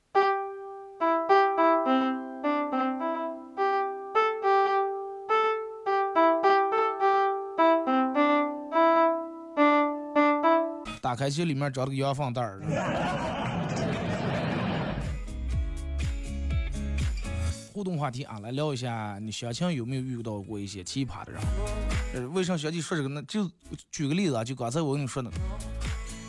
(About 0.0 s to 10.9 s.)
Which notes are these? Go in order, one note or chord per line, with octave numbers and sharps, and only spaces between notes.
G4
E4
G4
E4
C4
D4
C4
E4
G4
A4
G4
A4
G4
E4
G4
A4
G4
E4
C4
D4
E4
D4
D4
E4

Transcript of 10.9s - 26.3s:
打开去里面找了个羊粪蛋儿。互动话题啊，来聊一下，你相亲有没有遇到过一些奇葩的人？呃，为啥小弟说这个呢？就举个例子啊，就刚才我跟你说的，